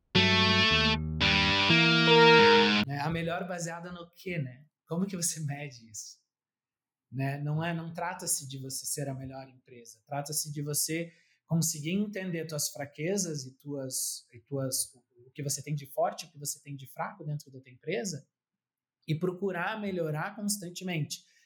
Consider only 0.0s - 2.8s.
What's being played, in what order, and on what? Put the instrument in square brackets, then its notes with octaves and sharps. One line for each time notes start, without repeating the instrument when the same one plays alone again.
[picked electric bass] G2 F#3 [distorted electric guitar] A3
[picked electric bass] D#2
[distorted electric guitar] G2 G3
[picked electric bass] E3 [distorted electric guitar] A#3
[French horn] A#4
[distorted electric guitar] G#2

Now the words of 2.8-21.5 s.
Né? A melhor baseada no quê, né? Como que você mede isso? Né? Não é, não trata-se de você ser a melhor empresa, trata-se de você conseguir entender tuas fraquezas e tuas, e tuas o que você tem de forte, o que você tem de fraco dentro da tua empresa e procurar melhorar constantemente,